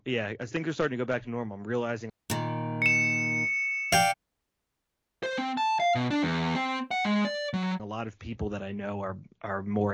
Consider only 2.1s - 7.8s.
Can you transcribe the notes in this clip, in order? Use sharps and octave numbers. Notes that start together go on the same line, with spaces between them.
A#2 D#3
C#7 E7
D5 F5 G5
C5
C4
A5
F5
B2
D4
E2
C4
F#5
G#3
D5
F#3